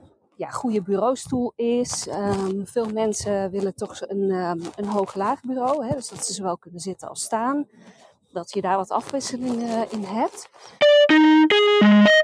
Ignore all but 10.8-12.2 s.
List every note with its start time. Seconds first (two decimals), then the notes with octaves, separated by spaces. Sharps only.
10.82 D5
11.10 D#4
11.51 G#4
11.81 G#3
12.05 D#5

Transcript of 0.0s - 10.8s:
ja, goede bureaustoel is. Um, veel mensen willen toch een, een hoog-laag bureau, hè, dus dat ze zowel kunnen zitten als staan dat je daar wat afwisseling uh, in hebt.